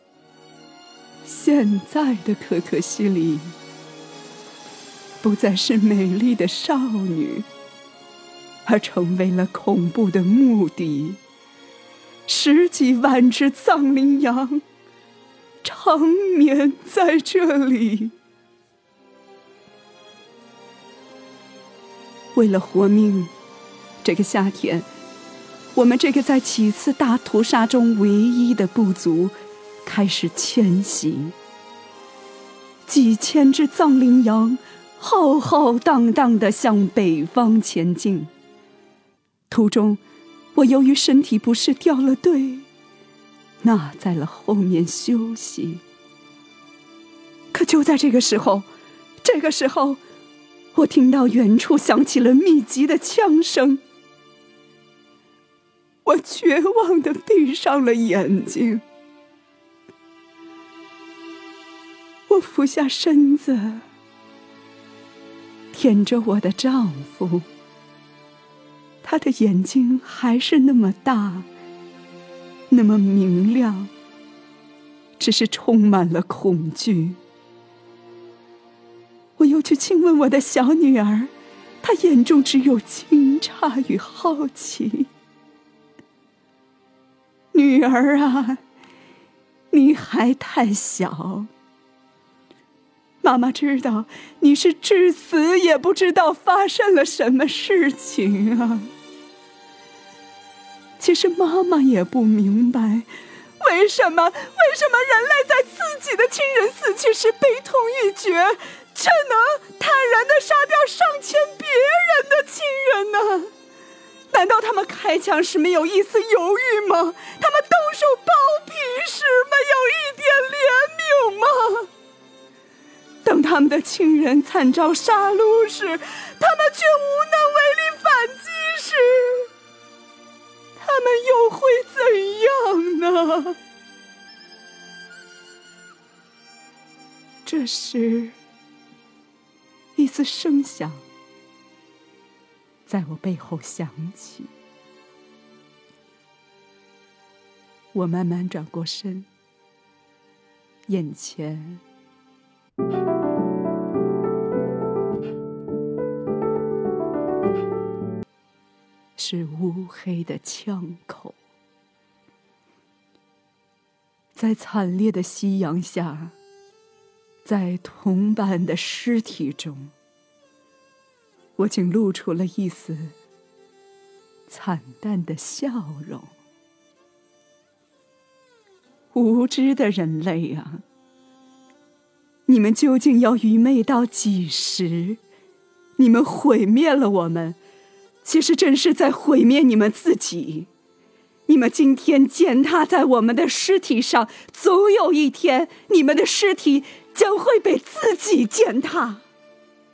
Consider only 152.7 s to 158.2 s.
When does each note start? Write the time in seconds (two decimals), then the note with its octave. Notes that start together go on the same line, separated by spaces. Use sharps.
152.78 C3 F#3 A3 G4
152.93 F#4
153.07 E4
153.22 D4
153.37 C3 F#3 A3 D4
153.65 E4
153.94 C3 F#3 A3 G4
154.24 A4
154.52 C3 F#3 A3 B4
154.67 B4
154.81 A4
154.96 G4
155.10 D3 A3 A4
155.68 D3 A3 A4
155.98 B4
156.26 D3 A3 G4
156.42 A4
156.56 A4
156.71 G4
156.85 D3 A3 F#4
157.00 E4
157.14 D4
157.28 F#4
157.43 A2 F#3 A3 G4
157.72 A4
158.01 A2 F#3 A3